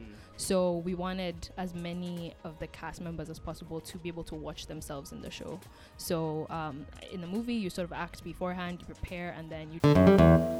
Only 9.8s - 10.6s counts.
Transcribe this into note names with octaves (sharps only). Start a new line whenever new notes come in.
D3
F#2
G3
E2